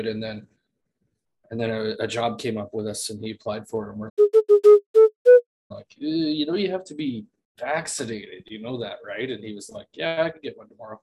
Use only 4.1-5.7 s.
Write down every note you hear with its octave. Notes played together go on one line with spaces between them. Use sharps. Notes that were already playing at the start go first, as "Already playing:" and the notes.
G#4
A4
G#4
G#4
A4
B4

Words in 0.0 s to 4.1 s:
it." And then and then a, a job came up with us, and he applied for it, and we're